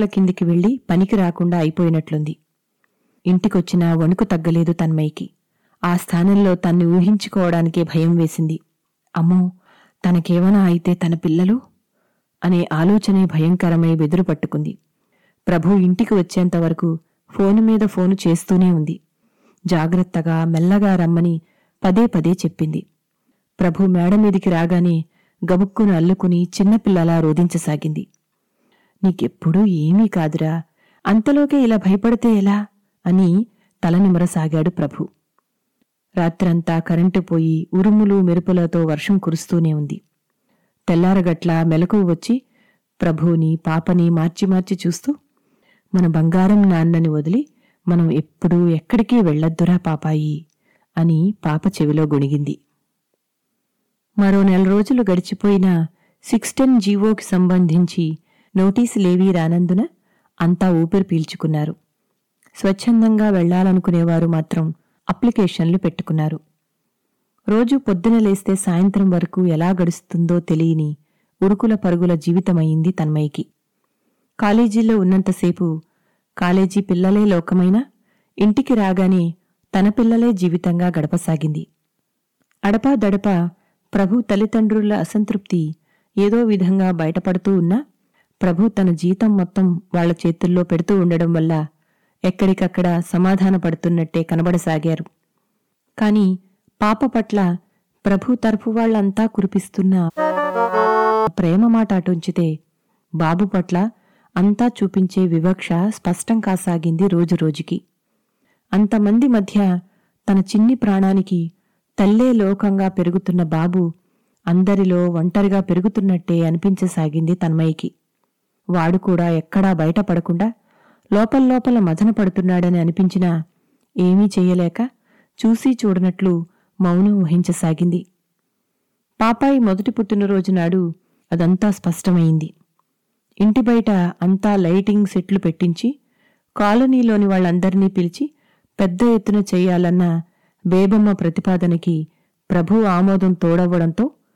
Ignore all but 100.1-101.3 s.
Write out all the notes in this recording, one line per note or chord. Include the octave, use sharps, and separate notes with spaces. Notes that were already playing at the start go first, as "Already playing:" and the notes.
F#3 D#4 D#5
D4 D5
F#3
A#3 A#4
F#4
A3 A4